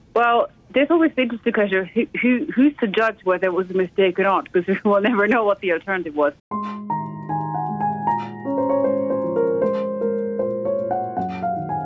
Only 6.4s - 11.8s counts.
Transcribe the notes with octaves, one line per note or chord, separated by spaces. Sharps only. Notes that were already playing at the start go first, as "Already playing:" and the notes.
G#3 C6
D#3 A#5
D#3 G#5
F#5
G#3
G#5
A#2 A#5
C#4 C#5
C5
C#5
G#3 C5
C5
F3
A#4
G#3 C5
G#3 A#4
A#2 C5
C#5
A#2
F#5
F#2 F#5
F5
D#3
G#5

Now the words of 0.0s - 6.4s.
Well, there's always the interesting question who, who, who's to judge whether it was a mistake or not, because we'll never know what the alternative was.